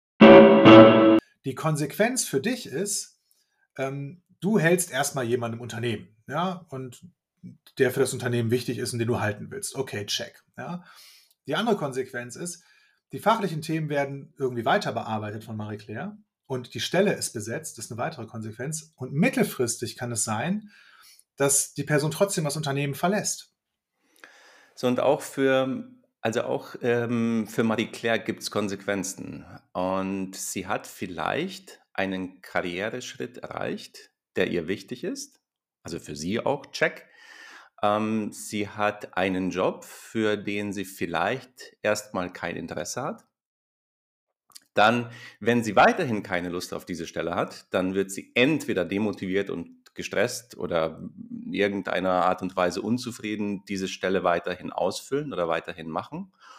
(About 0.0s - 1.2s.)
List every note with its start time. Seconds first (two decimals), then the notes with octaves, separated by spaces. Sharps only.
0.21 A3 E4 G4 C#5
0.65 A#2 A3 E4 A#4 C#5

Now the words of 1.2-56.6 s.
Die Konsequenz für dich ist, ähm, du hältst erstmal jemanden im Unternehmen, ja, und der für das Unternehmen wichtig ist und den du halten willst. Okay, check. Ja. Die andere Konsequenz ist, die fachlichen Themen werden irgendwie weiter bearbeitet von Marie-Claire und die Stelle ist besetzt, das ist eine weitere Konsequenz. Und mittelfristig kann es sein, dass die Person trotzdem das Unternehmen verlässt. So, und auch für also auch ähm, für Marie-Claire gibt es Konsequenzen. Und sie hat vielleicht einen Karriereschritt erreicht, der ihr wichtig ist. Also für sie auch, check. Ähm, sie hat einen Job, für den sie vielleicht erstmal kein Interesse hat. Dann, wenn sie weiterhin keine Lust auf diese Stelle hat, dann wird sie entweder demotiviert und gestresst oder in irgendeiner Art und Weise unzufrieden diese Stelle weiterhin ausfüllen oder weiterhin machen.